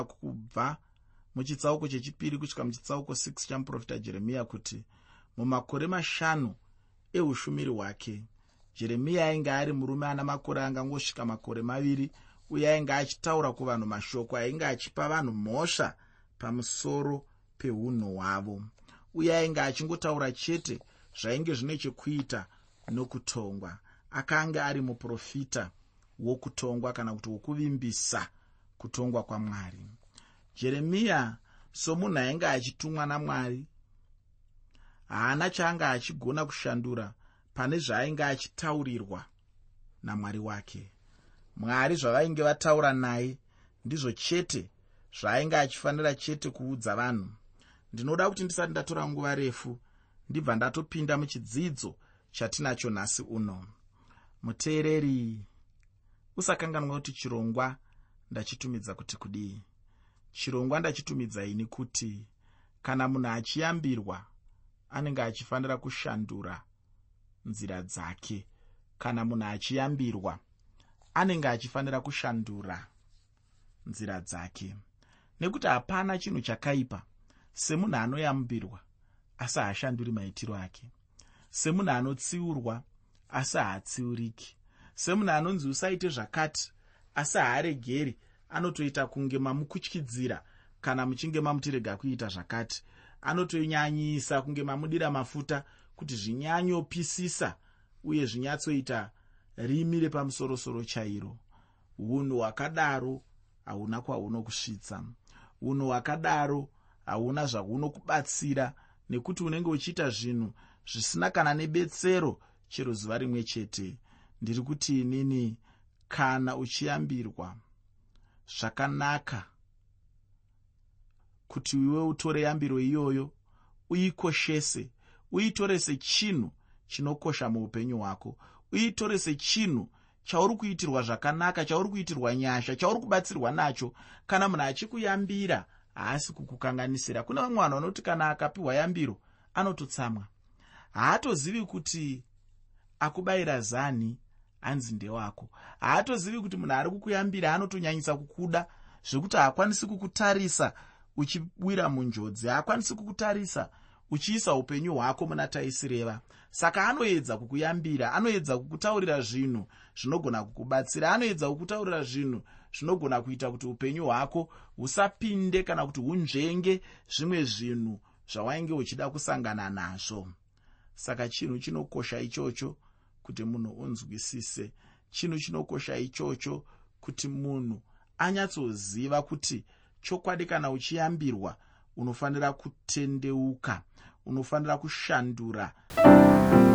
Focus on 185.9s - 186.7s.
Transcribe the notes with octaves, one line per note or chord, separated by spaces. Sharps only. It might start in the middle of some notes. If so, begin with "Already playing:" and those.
E5
E2 C3 G3 C4 D4 D5
A#2 G3 C4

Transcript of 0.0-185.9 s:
kubva muchitsauko chechipiri kusvika muchitsauko 6 chamuprofita jeremiya kuti mumakore mashanu eushumiri hwake jeremiya ainge ari murume ana makore angangosvika makore maviri uye ainge achitaura kuvanhu mashoko ainge achipa vanhu mhosva pamusoro peunhu hwavo. Uye ainge achingotaura chete zvainge zvine chekuita nokutongwa. Akanga ari muprofita wokutongwa kana kuti wokuvimbisa kutongwa kwamwari. Jeremiya somunhu ainge achitumwa namwari haana chaanga achigona kushandura pane zvaainge achitaurirwa namwari wake mwari zvavainge vataura naye ndizvo chete zvaainge achifanira chete kuudza vanhu. Ndinoda kuti ndisati ndatora nguva refu ndibva ndatopinda muchidzidzo chatinacho nhasi uno. Muteereri usakanganwa kuti chirongwa ndachitumidza kuti kudii? Chirongwa ndachitumidza ini kuti kana munhu achiyambirwa anenge achifanira kushandura nzira dzake. Kana munhu achiyambirwa anenge achifanira kushandura nzira dzake. Nekuti hapana chinhu chakaipa. Semunhu anoyambirwa asi haashanduri maitiro ake. Semunhu anotsiurwa asi haatsiuriki. Semunhu anonzi usaite zvakati asi haaregeri. Anotoita kunge mamukutyidzira kana muchinge mamutirega kuita zvakati. Anotonyanyisa kunge mamudira mafuta kuti zvinyanyopisisa uye zvinyatsoita rimi repamusorosoro chairo. Unhu hwakadaro hauna kwahunokusvitsa unhu hwakadaro hauna zvahunokubatsira nekuti unenge uchiita zvinhu zvisina kana nebetsero chero zuva rimwe chete. Ndiri kuti inini kana uchiyambirwa zvakanaka kuti iwe utore yambiro iyoyo uikoshese uitore sechinhu chinokosha muupenyu hwako uitore sechinhu chauri kuitirwa zvakanaka chauri kuitirwa nyasha chauri kubatsirwa nacho. Kana munhu achikuyambira haasi kukukanganisira. Kune vamwe vanhu vanoti kana akapiwa yambiro anototsamwa. Haatozivi kuti akubayira zani hanzi ndewako haatozivi kuti munhu ari kukuyambira anotonyanyisa kukuda zvekuti haakwanisi kukutarisa uchiwira munjodzi. Haakwanisi kukutarisa uchiisa upenyu hwako muna taisireva. Saka anoedza kukuyambira anoedza kukutaurira zvinhu zvinogona kukubatsira anoedza kukutaurira zvinhu zvinogona kuita kuti upenyu hwako husapinde kana kuti hunzvenge zvimwe zvinhu zvawainge uchida kusangana nazvo. Saka chinhu chinokosha ichocho kuti munhu unzwisise. Chinhu chinokosha ichocho kuti munhu anyatsoziva kuti chokwadi kana uchiyambirwa unofanira kutendeuka unofanira kushandura